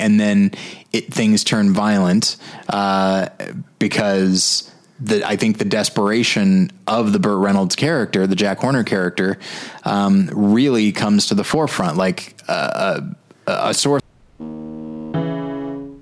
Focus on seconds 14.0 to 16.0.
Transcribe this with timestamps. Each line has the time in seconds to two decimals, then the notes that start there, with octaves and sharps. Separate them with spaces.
14.40 D#2
15.14 C#3 E3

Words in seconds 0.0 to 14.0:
and then it, things turn violent uh, because the, I think the desperation of the Burt Reynolds character, the Jack Horner character, um, really comes to the forefront. Like uh, a, a sore